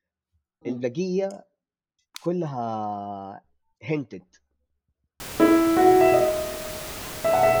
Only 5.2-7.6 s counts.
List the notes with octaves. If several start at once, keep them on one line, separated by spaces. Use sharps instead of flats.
E4
F#4
E5
D#5
E5
F#5
E5